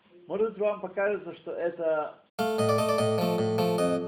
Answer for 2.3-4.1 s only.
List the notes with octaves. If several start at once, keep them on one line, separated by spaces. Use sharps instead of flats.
A3 F5
A2 D#5
D5
A3 D#5
D5
A2 D#5
F3 A3
A2
F3 A3
F2 D#5